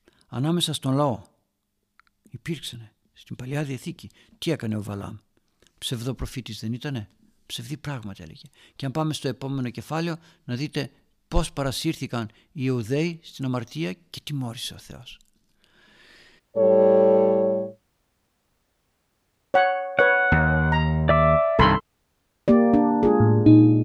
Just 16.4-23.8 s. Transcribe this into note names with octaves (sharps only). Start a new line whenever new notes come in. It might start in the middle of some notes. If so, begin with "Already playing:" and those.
A2 G3 A4 C#5
C#5 F#5
B4 C#5 F#5
D#2
A#5
D5 E5 D6
C2 G2 D#3 A4 B5 C6
A#3 G4 D5
D4
G#3 F4 G#4
A2
A#2 D#4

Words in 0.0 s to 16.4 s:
ανάμεσα στον λαό. Υπήρξανε στην Παλιά Διαθήκη. Τι έκανε ο Βαλάμ; Ψευδοπροφήτης δεν ήτανε; Ψευδή πράγματα έλεγε. Και αν πάμε στο επόμενο κεφάλαιο να δείτε πως παρασύρθηκαν οι Ιουδαίοι στην αμαρτία και τιμώρησε ο Θεός